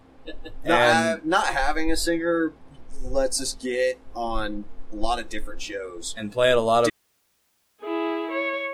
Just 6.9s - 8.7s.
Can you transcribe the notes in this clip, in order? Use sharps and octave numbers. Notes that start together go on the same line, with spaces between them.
E4 G#4
C#5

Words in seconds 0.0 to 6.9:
Not, And- not having a singer lets us get on a lot of different shows, and play at a lot of